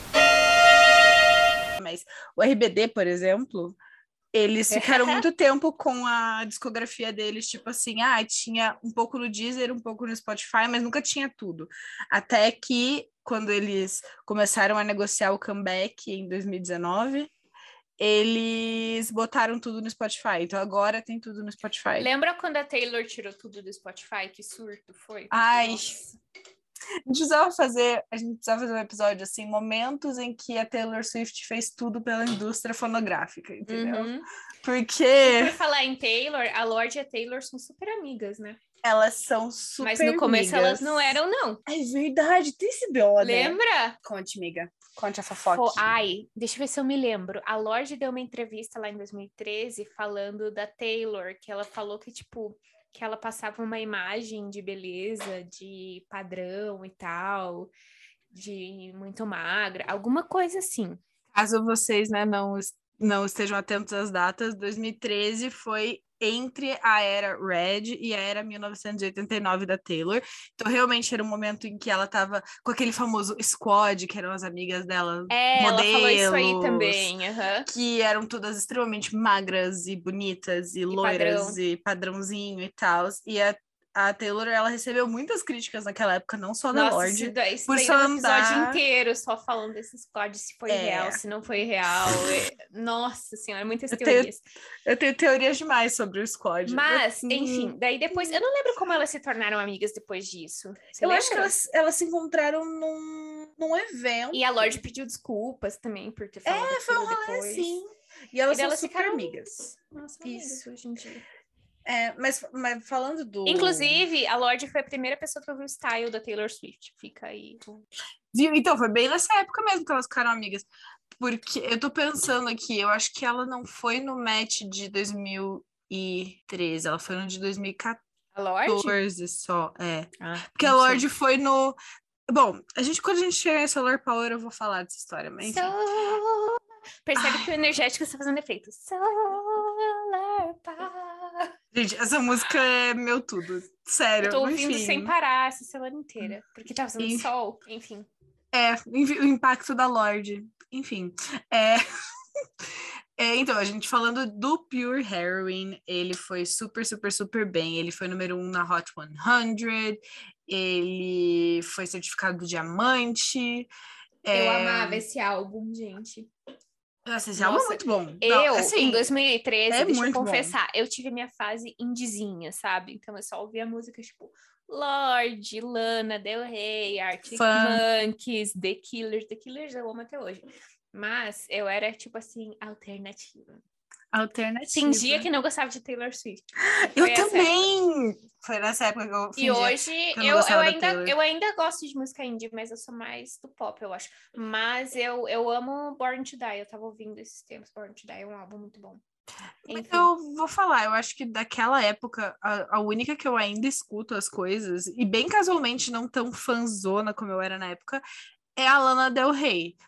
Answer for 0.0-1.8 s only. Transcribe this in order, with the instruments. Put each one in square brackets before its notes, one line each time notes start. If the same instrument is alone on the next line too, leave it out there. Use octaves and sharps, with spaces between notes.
[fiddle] D#5 F5